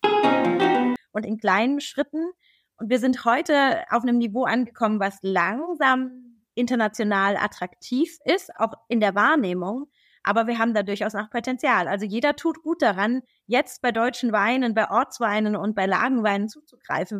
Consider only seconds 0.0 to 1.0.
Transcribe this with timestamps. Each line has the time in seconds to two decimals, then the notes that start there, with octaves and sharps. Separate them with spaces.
0.04 G#4
0.23 A#2 C4 C#4 D#4
0.45 F3
0.60 D#4 F#4 G4
0.75 B3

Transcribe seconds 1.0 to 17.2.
und in kleinen Schritten. Und wir sind heute auf einem Niveau angekommen, was langsam international attraktiv ist, auch in der Wahrnehmung. Aber wir haben da durchaus noch Potenzial. Also jeder tut gut daran, jetzt bei deutschen Weinen, bei Ortsweinen und bei Lagenweinen zuzugreifen,